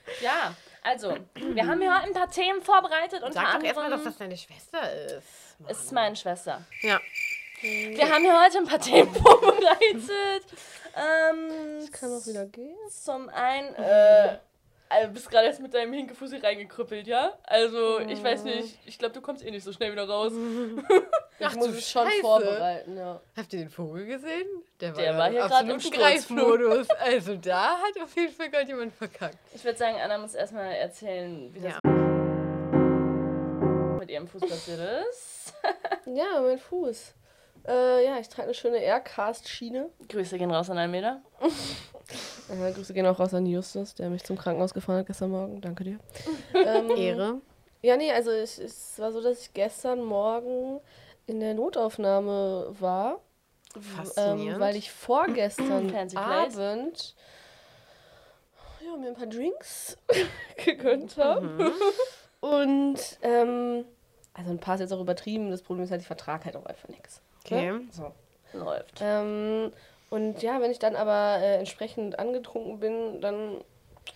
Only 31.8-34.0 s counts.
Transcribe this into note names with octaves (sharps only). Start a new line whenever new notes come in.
F2 D#3 F#3 C4
F2 D#3 F#3 C4
F2 D#3 F#3 C4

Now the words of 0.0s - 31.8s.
Ja, also, wir haben hier heute ein paar Themen vorbereitet. Unter Sag doch erstmal, dass das deine Schwester ist. ist meine Schwester. Ja. Wir haben hier heute ein paar Themen vorbereitet. Ähm, Kann auch wieder gehen. Zum einen, äh, also du bist gerade jetzt mit deinem Hinkefuß hier reingekrüppelt, ja? Also, ich weiß nicht, ich glaube, du kommst eh nicht so schnell wieder raus. Ich muss du schon Scheiße. vorbereiten, ja. Habt ihr den Vogel gesehen? Der war hier grad im absoluten Sturzflug. Greifmodus. Also da hat auf jeden Fall gerade jemand verkackt. Ich würde sagen, Anna muss erstmal erzählen, wie das Ja.